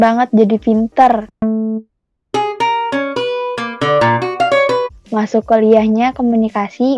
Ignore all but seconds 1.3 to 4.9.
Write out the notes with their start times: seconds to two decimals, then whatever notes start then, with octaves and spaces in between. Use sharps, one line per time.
1.42 A3
2.34 G#4
2.60 A#4
2.92 C#4
3.16 B4
3.58 A#3
3.81 D3
4.01 A#2
4.22 F#4
4.40 F5
4.52 C#5
4.69 B4